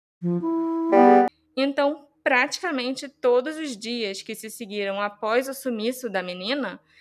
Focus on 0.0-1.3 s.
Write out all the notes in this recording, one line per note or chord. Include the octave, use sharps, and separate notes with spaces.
F3
E4
G3 B3
G#4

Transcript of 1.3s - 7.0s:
Então, praticamente todos os dias que se seguiram após o sumiço da menina,